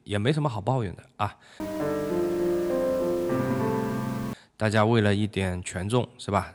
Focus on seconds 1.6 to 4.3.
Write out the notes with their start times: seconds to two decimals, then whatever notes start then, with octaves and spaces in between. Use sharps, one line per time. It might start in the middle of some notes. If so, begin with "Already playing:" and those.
Already playing: G2 D#4
1.80 D3
2.10 F3
2.40 F3
2.70 C4
3.00 F3
3.29 A2 C3
3.40 G2
3.51 A2
3.60 A3
3.90 C3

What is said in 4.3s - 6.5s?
大家为了一点权重是吧？